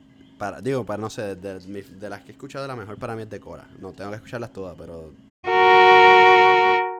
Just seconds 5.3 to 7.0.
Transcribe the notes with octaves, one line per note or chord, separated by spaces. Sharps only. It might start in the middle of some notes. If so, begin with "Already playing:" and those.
F#4 A#4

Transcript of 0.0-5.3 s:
Para, digo, para no sé, de, las que he escuchado, la mejor para mí es de Cora. No tengo que escucharlas todas, pero